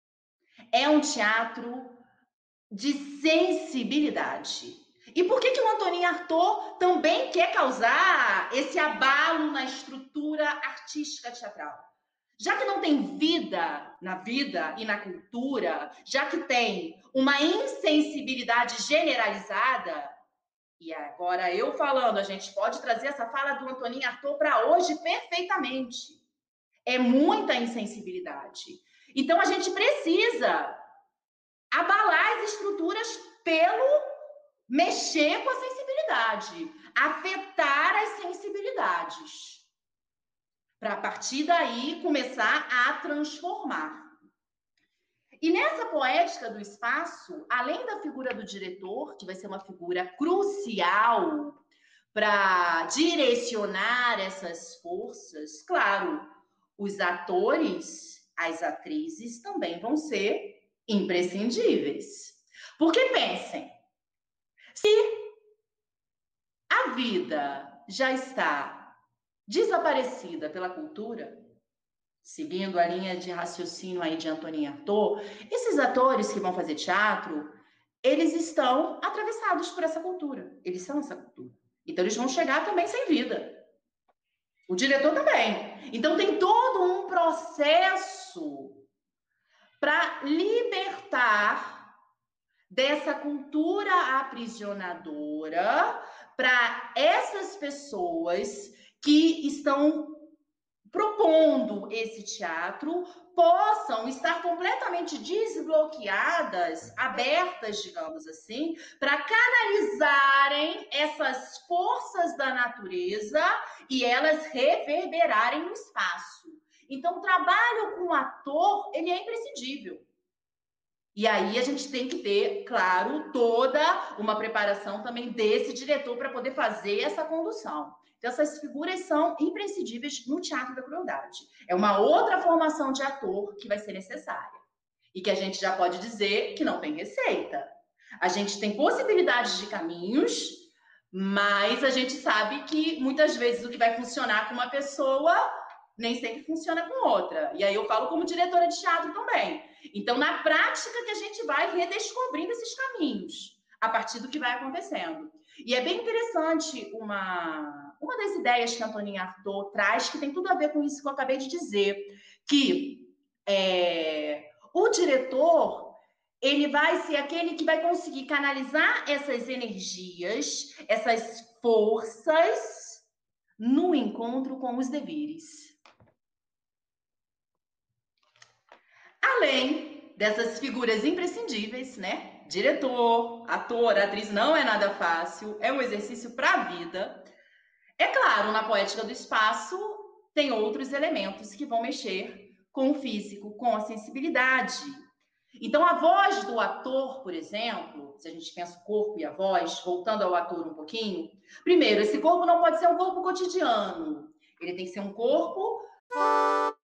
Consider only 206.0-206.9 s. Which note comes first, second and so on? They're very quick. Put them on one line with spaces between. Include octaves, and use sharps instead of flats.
B4 D4 G4 A4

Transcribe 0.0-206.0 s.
É um teatro de sensibilidade. E por que, que o Antonin Artaud também quer causar esse abalo na estrutura artística teatral? Já que não tem vida na vida e na cultura, já que tem uma insensibilidade generalizada, e agora eu falando, a gente pode trazer essa fala do Antonin Artaud para hoje perfeitamente. É muita insensibilidade. Então a gente precisa abalar as estruturas pelo mexer com a sensibilidade, afetar as sensibilidades. Para a partir daí começar a transformar. E nessa poética do espaço, além da figura do diretor, que vai ser uma figura crucial para direcionar essas forças, claro, os atores, as atrizes também vão ser imprescindíveis. Porque pensem, se a vida já está desaparecida pela cultura, seguindo a linha de raciocínio aí de Antonin Artaud, esses atores que vão fazer teatro, eles estão atravessados por essa cultura. Eles são essa cultura. Então eles vão chegar também sem vida. O diretor também. Então tem todo um processo para libertar dessa cultura aprisionadora para essas pessoas que estão propondo esse teatro possam estar completamente desbloqueadas, abertas, digamos assim, para canalizarem essas forças da natureza e elas reverberarem no espaço. Então, o trabalho com o ator, ele é imprescindível. E aí a gente tem que ter, claro, toda uma preparação também desse diretor para poder fazer essa condução. Então, essas figuras são imprescindíveis no teatro da crueldade. É uma outra formação de ator que vai ser necessária. E que a gente já pode dizer que não tem receita. A gente tem possibilidades de caminhos, mas a gente sabe que muitas vezes o que vai funcionar com uma pessoa nem sempre funciona com outra. E aí eu falo como diretora de teatro também. Então, na prática que a gente vai redescobrindo esses caminhos a partir do que vai acontecendo. E é bem interessante uma, uma das ideias que a Antoninha Artaud traz, que tem tudo a ver com isso que eu acabei de dizer, que é, o diretor ele vai ser aquele que vai conseguir canalizar essas energias, essas forças no encontro com os deveres. Além dessas figuras imprescindíveis, né? Diretor, ator, atriz, não é nada fácil, é um exercício para a vida. É claro, na poética do espaço, tem outros elementos que vão mexer com o físico, com a sensibilidade. Então, a voz do ator, por exemplo, se a gente pensa o corpo e a voz, voltando ao ator um pouquinho, primeiro, esse corpo não pode ser um corpo cotidiano. Ele tem que ser um corpo